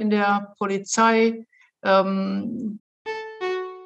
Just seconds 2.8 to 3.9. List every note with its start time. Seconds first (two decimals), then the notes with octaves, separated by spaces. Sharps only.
3.06 A4
3.41 F#4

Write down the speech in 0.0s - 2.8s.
in der Polizei? Ähm,